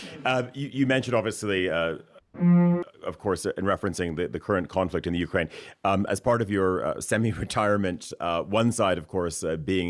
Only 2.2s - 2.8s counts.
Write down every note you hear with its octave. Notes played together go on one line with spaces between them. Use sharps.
F3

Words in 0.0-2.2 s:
Uh, you, you, mentioned obviously uh,